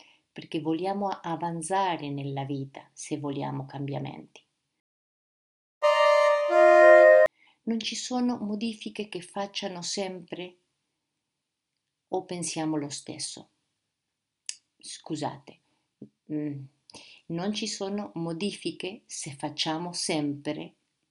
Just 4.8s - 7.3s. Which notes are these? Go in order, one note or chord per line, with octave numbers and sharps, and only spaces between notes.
D5 D#5 A#5 C6
F4 D#5
C5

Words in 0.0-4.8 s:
perché vogliamo avanzare nella vita se vogliamo cambiamenti.